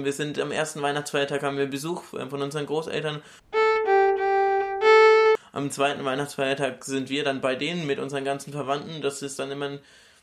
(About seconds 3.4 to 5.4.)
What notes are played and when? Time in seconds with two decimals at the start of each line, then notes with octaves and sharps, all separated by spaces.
3.54 A4
3.86 G4
4.18 G4
4.83 A4